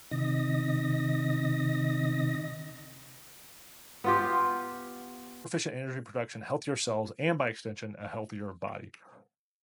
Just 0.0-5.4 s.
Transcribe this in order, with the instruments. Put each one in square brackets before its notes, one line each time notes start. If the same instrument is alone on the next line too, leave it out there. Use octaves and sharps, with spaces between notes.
[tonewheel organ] C3 D#3 D#5 A#6
[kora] B3 F4 G4